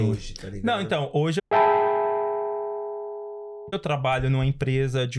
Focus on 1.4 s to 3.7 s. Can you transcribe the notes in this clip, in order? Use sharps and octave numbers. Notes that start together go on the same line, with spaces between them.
G#4 E5 G5 A5 B5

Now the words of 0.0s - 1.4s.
hoje, tá ligado? Não, então, hoje